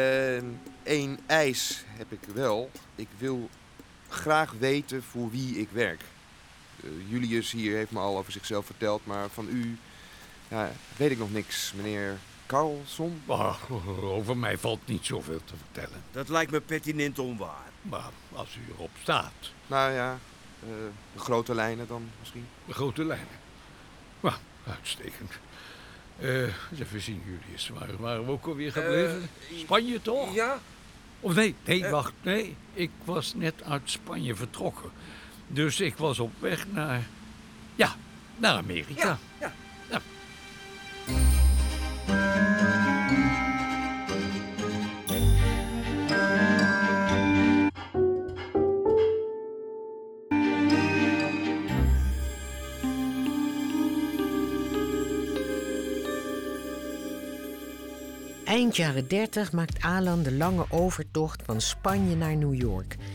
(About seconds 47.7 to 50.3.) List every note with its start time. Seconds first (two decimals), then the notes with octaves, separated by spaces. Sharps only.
47.94 F#4
48.55 G4
48.85 A4